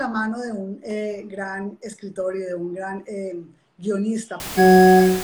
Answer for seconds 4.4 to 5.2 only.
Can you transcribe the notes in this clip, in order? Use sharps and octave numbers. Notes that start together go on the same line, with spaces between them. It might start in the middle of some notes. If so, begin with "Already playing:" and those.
F#3 F#5 G#6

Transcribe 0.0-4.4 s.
la mano de un eh, gran escritor y de un gran eh, guionista